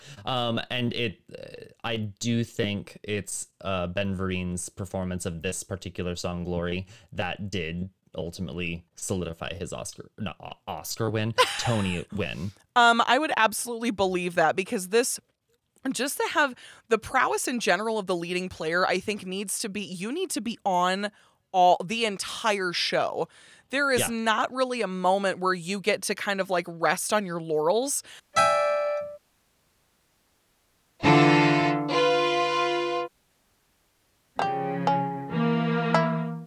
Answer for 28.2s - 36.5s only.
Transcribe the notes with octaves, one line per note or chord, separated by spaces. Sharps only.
D5 E5 G5 G#5
D3 E3 F4 A4
F4 B4
C#3 F3 G3 G4
C#4
E3 A#3
E4